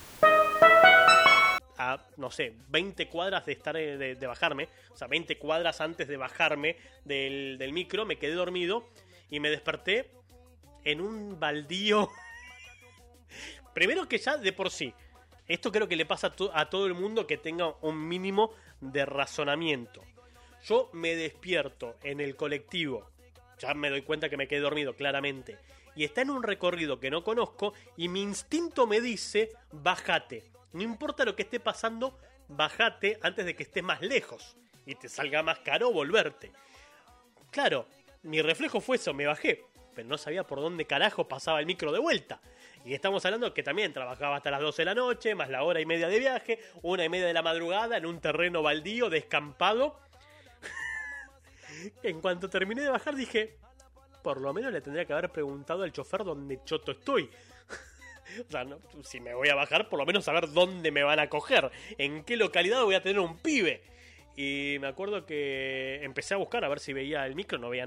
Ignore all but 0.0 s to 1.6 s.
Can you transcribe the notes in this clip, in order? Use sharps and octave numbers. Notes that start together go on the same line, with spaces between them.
D#5
E5
F#5
E6
C#6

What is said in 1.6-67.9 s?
a, no sé, 20 cuadras de estar eh, de, de bajarme, o sea, 20 cuadras antes de bajarme del, del micro, me quedé dormido y me desperté en un baldío. Primero que ya de por sí, esto creo que le pasa a, a todo el mundo que tenga un mínimo de razonamiento. Yo me despierto en el colectivo, ya me doy cuenta que me quedé dormido, claramente. y está en un recorrido que no conozco y mi instinto me dice, bájate. No importa lo que esté pasando, bájate antes de que estés más lejos y te salga más caro volverte. Claro, mi reflejo fue eso, me bajé, pero no sabía por dónde carajo pasaba el micro de vuelta. Y estamos hablando que también trabajaba hasta las 12 de la noche, más la hora y media de viaje, una y media de la madrugada en un terreno baldío, descampado. En cuanto terminé de bajar dije, por lo menos le tendría que haber preguntado al chofer dónde choto estoy. o sea, no, si me voy a bajar, por lo menos saber dónde me van a coger, en qué localidad voy a tener un pibe. Y me acuerdo que empecé a buscar a ver si veía el micro, no veía